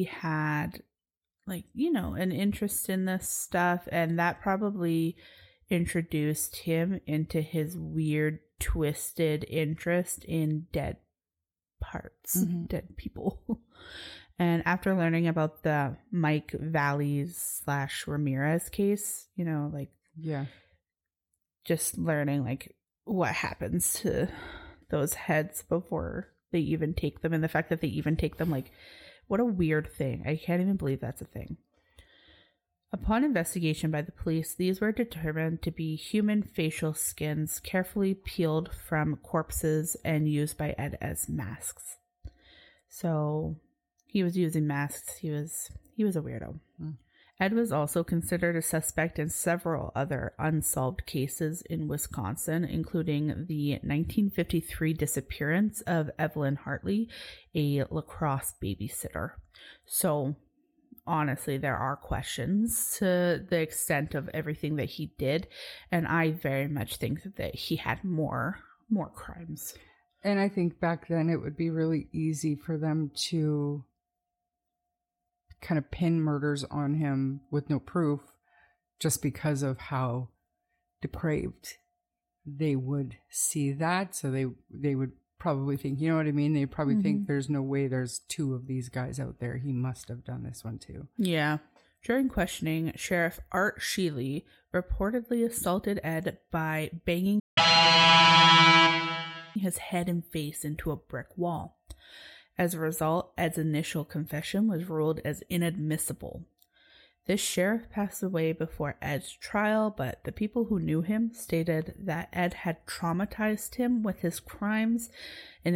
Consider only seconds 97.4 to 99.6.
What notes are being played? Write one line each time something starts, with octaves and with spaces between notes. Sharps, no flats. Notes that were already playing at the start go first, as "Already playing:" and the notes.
E4 G#5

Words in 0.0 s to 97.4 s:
had, like, you know, an interest in this stuff, and that probably introduced him into his weird, twisted interest in dead parts, Mhm. dead people. and after learning about the Mike Valleys slash Ramirez case, you know, like Yeah. just learning like what happens to those heads before they even take them and the fact that they even take them like what a weird thing. I can't even believe that's a thing. Upon investigation by the police, these were determined to be human facial skins carefully peeled from corpses and used by Ed as masks. So he was using masks. He was he was a weirdo. Hmm. Ed was also considered a suspect in several other unsolved cases in Wisconsin, including the 1953 disappearance of Evelyn Hartley, a La Crosse babysitter. So, honestly, there are questions to the extent of everything that he did, and I very much think that he had more more crimes. And I think back then it would be really easy for them to kind of pin murders on him with no proof just because of how depraved they would see that. So they they would probably think, you know what I mean? They probably think mm-hmm. there's no way there's two of these guys out there. He must have done this one too. Yeah. During questioning, Sheriff Art Sheely reportedly assaulted Ed by banging